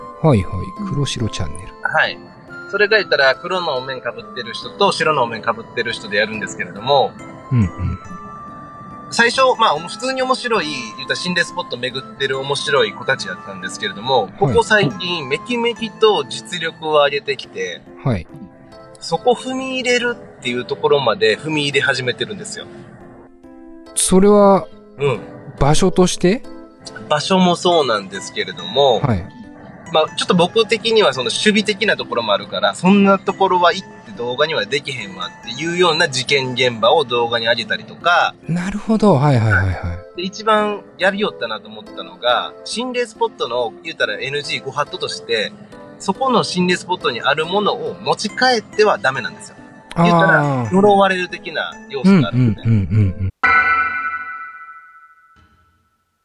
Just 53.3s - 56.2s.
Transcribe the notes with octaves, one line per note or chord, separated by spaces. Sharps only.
E6 F#6 B6 C7 D7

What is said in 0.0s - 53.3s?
はいはい。黒白チャンネル。はい。それが言ったら黒のお面被ってる人と白のお面被ってる人でやるんですけれども、うんうん。最初、まあ、普通に面白い、言ったら心霊スポット巡ってる面白い子たちだったんですけれども、ここ最近、めきめきと実力を上げてきて、はい。そこ踏み入れるっていうところまで踏み入れ始めてるんですよ。それは、うん。場所として？場所もそうなんですけれども、はい。まあ、ちょっと僕的にはその守備的なところもあるから、そんなところは行って動画にはできへんわっていうような事件現場を動画に上げたりとか、なるほど。はいはいはいはい。で、一番やりよったなと思ったのが、心霊スポットの、言うたら NG ご法度として、そこの心霊スポットにあるものを持ち帰ってはダメなんですよ。言ったら。呪われる的な要素があるんで。